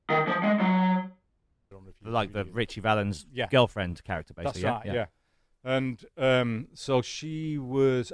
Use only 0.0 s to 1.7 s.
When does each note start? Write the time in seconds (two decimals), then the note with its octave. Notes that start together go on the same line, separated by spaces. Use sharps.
0.10 D#3
0.27 F3
0.43 G#3
0.60 F#3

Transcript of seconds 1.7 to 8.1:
don't know if you like the Ritchie Valens Yeah. girlfriend character, that's basically. right yeah. and um so she was